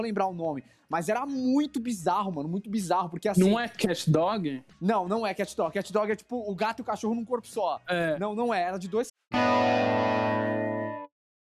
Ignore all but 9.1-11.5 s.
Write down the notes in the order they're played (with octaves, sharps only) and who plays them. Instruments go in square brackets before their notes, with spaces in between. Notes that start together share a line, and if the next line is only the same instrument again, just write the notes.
[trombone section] A2 [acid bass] B3 [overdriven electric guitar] D4 B4 [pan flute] D#5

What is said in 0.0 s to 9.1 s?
lembrar o nome, mas era muito bizarro, mano, muito bizarro, porque assim... Não é Cat Dog? Não, não é Cat Dog. Cat Dog é tipo o gato e o cachorro num corpo só. É. Não, não é. Era de dois